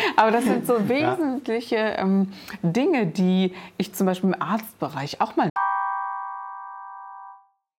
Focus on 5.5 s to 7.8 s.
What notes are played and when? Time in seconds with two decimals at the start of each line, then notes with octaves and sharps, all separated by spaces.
5.56 G5 A#5 B5 C#6 D6 G6